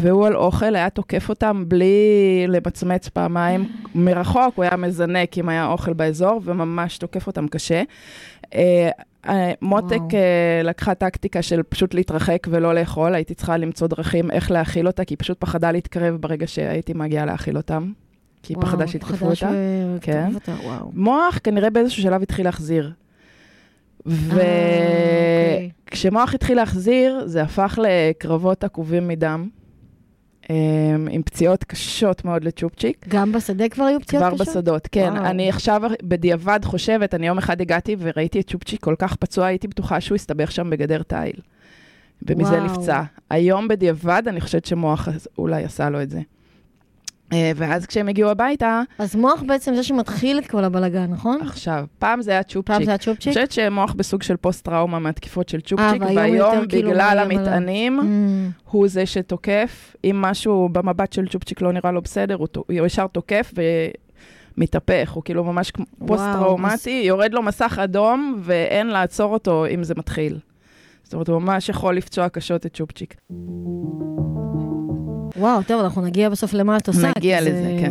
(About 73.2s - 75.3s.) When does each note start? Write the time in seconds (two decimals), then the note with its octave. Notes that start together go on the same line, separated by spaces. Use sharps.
73.30 F2
73.47 F2
73.65 F3
73.83 D#3
74.00 D#4
74.18 D#2
74.36 A3
74.54 D#3
74.71 D#4
74.89 D#2
75.07 A3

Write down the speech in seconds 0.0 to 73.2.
והוא על אוכל היה תוקף אותם בלי למצמץ פעמיים. מרחוק הוא היה מזנק אם היה אוכל באזור, וממש תוקף אותם קשה. אה, אה, מותק וואו. אה, לקחה טקטיקה של פשוט להתרחק ולא לאכול, הייתי צריכה למצוא דרכים איך להאכיל אותה, כי היא פשוט פחדה להתקרב ברגע שהייתי מגיעה להאכיל אותם. כי היא פחדה שיתקפו אותה. כן. אותה, וואו. מוח כנראה באיזשהו שלב התחיל להחזיר. אוקיי. וכשמוח התחיל להחזיר, זה הפך לקרבות עקובים מדם, אמ, עם פציעות קשות מאוד לצ'ופצ'יק. גם בשדה כבר היו פציעות כבר קשות? בשדות, כן. וואו. אני עכשיו בדיעבד חושבת, אני יום אחד הגעתי וראיתי את צ'ופצ'יק כל כך פצוע, הייתי בטוחה שהוא הסתבך שם בגדר תיל. ומזה. נפצע. היום בדיעבד, אני חושבת שמוח אולי עשה לו את זה. אה, ואז כשהם הגיעו הביתה, אז מוח בעצם זה שמתחיל את כל הבלגן, נכון? עכשיו, פעם זה היה צ'ופצ'יק. פעם זה היה אני צ'ופצ'יק? חושבת שמוח בסוג של פוסט-טראומה מהתקיפות של צ'ופצ'יק, והיום והיום כאילו בגלל. המטענים, Mm, הוא זה שתוקף. אם משהו במבט של צ'ופצ'יק לא נראה לו בסדר, הוא, ישר תוקף ומתהפך, הוא כאילו ממש פוסט-טראומטי, יורד לו מסך אדום ואין לעצור אותו אם זה מתחיל. זאת אומרת, הוא ממש יכול לפצוע קשות את צ'ופצ'יק.